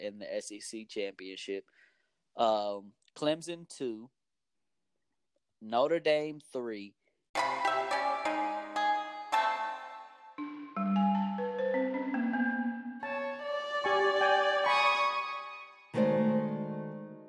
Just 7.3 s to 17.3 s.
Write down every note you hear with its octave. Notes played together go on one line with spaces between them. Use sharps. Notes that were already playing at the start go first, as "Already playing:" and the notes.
C3 F4 B5
G4 E5
C#4 D5
G#3 D#4
G#4
A3 C4 A5
D4
G3
G#5
A5
B4
C5
C4
C#4
A#3
B3
C#5 A5
D5
G4 G#5 C#6
G5 G#5
G#5 B5 C#6 D#6
D#3 G#3 A3 F#4 C5 D5